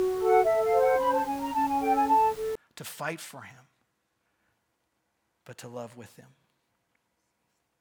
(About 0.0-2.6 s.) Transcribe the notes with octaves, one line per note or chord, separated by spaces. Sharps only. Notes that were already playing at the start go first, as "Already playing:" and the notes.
Already playing: F#4
A4
F#5
A4 E5
F5
C5
F#5
C#4 B5
A5
C#4 G#5
A#5
C#4 A5
G#5
A4 G5
G#5
A4 A5
A4